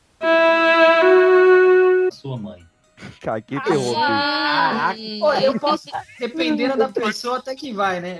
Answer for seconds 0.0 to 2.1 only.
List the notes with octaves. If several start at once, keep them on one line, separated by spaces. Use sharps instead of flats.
E4
F#4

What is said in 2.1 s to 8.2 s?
sua mãe. Cara, que terror. Caraca. Eu posso, dependendo da pessoa, até que vai, né?